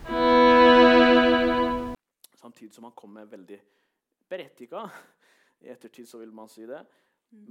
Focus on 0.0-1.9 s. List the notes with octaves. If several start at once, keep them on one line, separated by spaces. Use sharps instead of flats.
B3 E4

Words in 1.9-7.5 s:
samtidig som han kommer med veldig berettiga I ettertid så vil man si det. Mm.